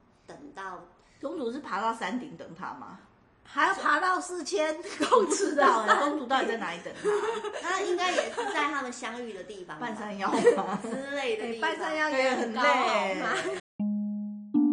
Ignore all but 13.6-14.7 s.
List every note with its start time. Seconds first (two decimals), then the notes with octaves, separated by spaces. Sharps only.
13.80 G#3
14.54 A#3 B3 D4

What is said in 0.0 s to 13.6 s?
等到公主是爬到山顶等他吗？还要爬到四千公尺的公主到底在哪里等他？那应该也是在他们相遇的地方，半山腰之类的地方。半山腰也很累。